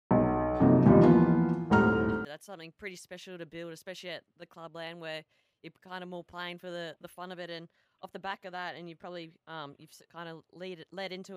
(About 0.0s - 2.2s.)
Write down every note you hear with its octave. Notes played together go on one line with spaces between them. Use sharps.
B1
F2 C3 F#3 A#3 D#4
A1 D#2 B2 E3 F3 G3
E3 F3 A#3 B3 F4
D#1 G#1 A2 A#5 F6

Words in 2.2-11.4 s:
That's something pretty special to build, especially at the clubland where you're kind of more playing for the, the fun of it. And off the back of that, and you probably um, you've kind of lead led into